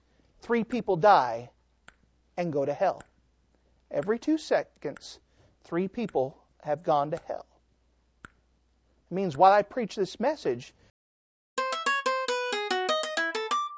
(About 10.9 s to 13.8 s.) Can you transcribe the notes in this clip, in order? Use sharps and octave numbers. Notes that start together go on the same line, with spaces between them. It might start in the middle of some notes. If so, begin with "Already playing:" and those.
C5
E5
C#5
C5
B4
G#4
F#4
D#5
D#5
E4
A4
D6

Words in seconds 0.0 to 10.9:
three people die and go to hell. Every two seconds, three people have gone to hell. It means while I preach this message,